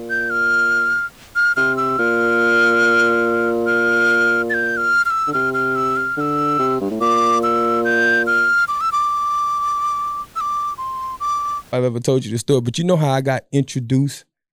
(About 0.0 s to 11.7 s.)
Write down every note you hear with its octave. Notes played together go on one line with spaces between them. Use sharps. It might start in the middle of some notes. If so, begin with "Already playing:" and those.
Already playing: A#2
G6
F6
F6
C3 F6
E6
A#2 F6
F6
A6
G6
F6
F6
E6
D3
C3 F6
F6
E6
F6
D3 E6 F6
C3
G2
A2
A#2 D6
E6
G6
F6
D6
E6
D6
E6
D6
C6
D6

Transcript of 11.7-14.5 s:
I've ever told you the story. But you know how I got introduced